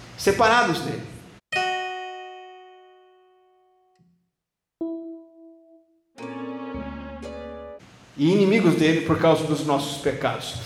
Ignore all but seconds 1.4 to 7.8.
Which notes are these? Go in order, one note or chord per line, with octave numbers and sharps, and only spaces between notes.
F#4 D#5
E4
A#2 C4 C#4 A4 A#4 D5
D2 G#3 A#3
G#4 B4 D5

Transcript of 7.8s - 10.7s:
e inimigos dele por causa dos nossos pecados.